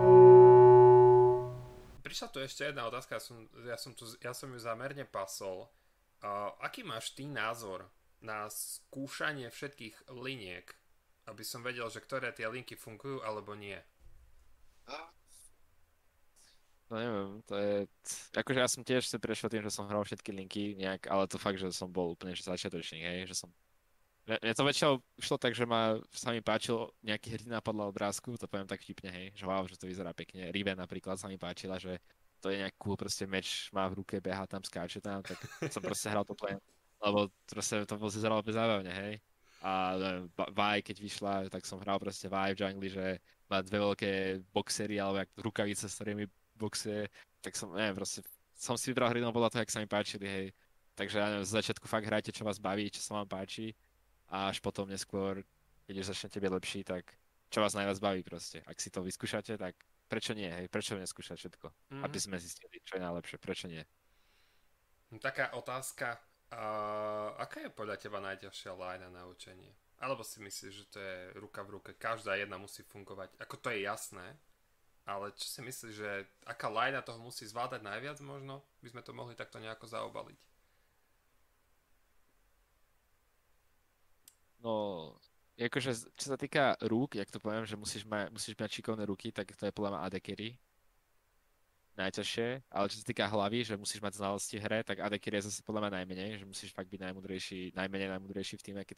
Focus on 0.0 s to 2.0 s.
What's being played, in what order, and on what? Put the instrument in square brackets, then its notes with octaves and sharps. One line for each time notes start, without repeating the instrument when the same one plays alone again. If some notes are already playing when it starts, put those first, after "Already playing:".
Already playing: [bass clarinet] B2 [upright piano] F#3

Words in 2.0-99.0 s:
prišla tu ešte jedna otázka, ja som, ja som, tu, ja som ju zamerne pasol. Uh, aký máš ty názor na skúšanie všetkých liniek, aby som vedel, že ktoré tie linky fungujú alebo nie? No neviem, to je... Akože ja som tiež si prešiel tým, že som hral všetky linky nejak, ale to fakt, že som bol úplne že začiatočný, hej, že som... Mne to väčšinou šlo tak, že ma sa mi páčil nejaký hrdina podľa obrázku, to poviem tak vtipne, hej, že wow, že to vyzerá pekne. Riven napríklad sa mi páčila, že to je nejak cool, proste meč má v ruke, beha tam, skáče tam, tak som proste hral to len, lebo proste to vyzeralo zábavne, hej. A Vaj, keď vyšla, tak som hral proste Vaj v jungli, že má dve veľké boxery, alebo jak rukavice, s ktorými boxuje, tak som, neviem, proste som si vybral hry podľa toho, jak sa mi páčili, hej. Takže ja neviem, z začiatku fakt hrajte, čo vás baví, čo sa vám páči a až potom neskôr, keď už začnete byť lepší, tak čo vás najviac baví proste. Ak si to vyskúšate, tak prečo nie, hej, prečo neskúšať všetko, mm-hmm. aby sme zistili, čo je najlepšie, prečo nie. Taká otázka, uh, aká je podľa teba najťažšia line na naučenie? Alebo si myslíš, že to je ruka v ruke, každá jedna musí fungovať. Ako to je jasné, ale čo si myslíš, že aká lajna toho musí zvládať najviac možno? By sme to mohli takto nejako zaobaliť. No, akože čo sa týka rúk, jak to poviem, že musíš, mať, musíš mať šikovné ruky, tak to je podľa mňa AD carry. Najťažšie, ale čo sa týka hlavy, že musíš mať znalosti hre, tak AD carry je zase podľa mňa najmenej, že musíš fakt byť najmudrejší, najmenej najmudrejší v týme, keď